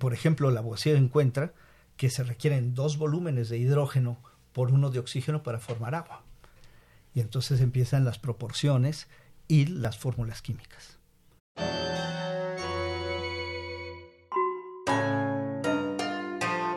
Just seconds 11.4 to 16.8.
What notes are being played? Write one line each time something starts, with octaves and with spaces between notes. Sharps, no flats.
A#1 E2 G#2 E3 F#3 D5 A5 G6
C4 F#5 G5
F2 B4 C#5 C#6 C#7
F#4 B5 C6
A2 C#3 F#4 A4 C#5 D5 G#5 B5
G2 B4 D#5 E5 A#5
F4 A4 E5
F3 A3 C5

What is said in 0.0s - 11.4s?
por ejemplo, Lavoisier encuentra que se requieren dos volúmenes de hidrógeno por uno de oxígeno para formar agua. Y entonces empiezan las proporciones y las fórmulas químicas.